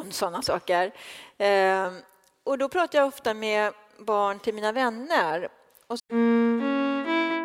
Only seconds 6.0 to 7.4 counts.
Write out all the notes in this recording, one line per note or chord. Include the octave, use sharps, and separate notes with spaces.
A#3
C#4
E4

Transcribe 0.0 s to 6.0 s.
om sådana saker. Eh, och då pratar jag ofta med barn till mina vänner. Och